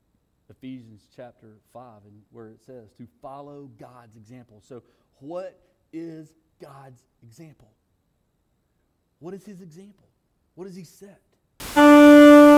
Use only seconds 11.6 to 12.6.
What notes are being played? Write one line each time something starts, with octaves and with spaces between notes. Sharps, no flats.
D4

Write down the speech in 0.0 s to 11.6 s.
Ephesians chapter 5 and where it says to follow God's example. So, what is God's example? What is his example? What does he set?